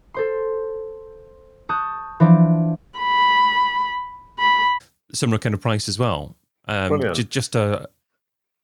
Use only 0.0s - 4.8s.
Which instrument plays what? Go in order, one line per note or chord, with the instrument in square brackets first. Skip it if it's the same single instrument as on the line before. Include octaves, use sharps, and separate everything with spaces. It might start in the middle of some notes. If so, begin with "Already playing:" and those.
[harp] A4 C5 C6
A5 C#6 D#6 F#6 G6
E3 F3 D4 D5
[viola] B5
B5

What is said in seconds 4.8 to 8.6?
similar kind of price as well. Um, j- just a